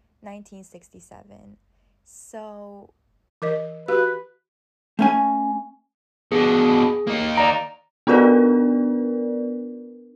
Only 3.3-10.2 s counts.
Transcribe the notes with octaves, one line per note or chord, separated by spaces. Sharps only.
E3 A#4 D#5
F#4 G4 B4 F5
A3 C#4 G#5
B2 D4 G#4
A#3 D#4
D5 A#5 D7
B3 D4 F4 A#4 B4 D5